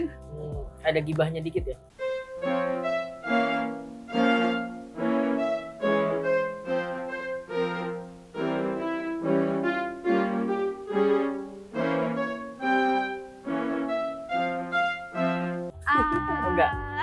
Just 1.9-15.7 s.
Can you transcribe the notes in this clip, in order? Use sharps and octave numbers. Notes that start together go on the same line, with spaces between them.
C5
F3 C4 C#5
E5
E3 A#3 C#4 F5
F3 A#3 C#4 F5
E3 A#3 C#4
E5
E3 G#3 C#4 C#5
C5
F3 C4 C5
C5
F3 C4 A#4
E3 G3 C4 A#4
E4
E3 G3 C#4
F4
G3 A#3 C#4 F4
G4
G3 C#4 G#4
E3 A#3 C#4 C5
C#5
G3 C4 G5
E3 A#3 C#4
E5
F3 C4 F5
F5
F3 C4 E5